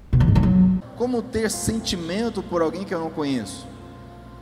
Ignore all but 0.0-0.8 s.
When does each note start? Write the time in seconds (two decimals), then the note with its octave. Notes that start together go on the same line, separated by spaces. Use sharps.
0.13 B2
0.20 E3
0.28 G#2
0.35 F3
0.43 F#3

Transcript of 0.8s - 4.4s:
como ter sentimento por alguém que eu não conheço?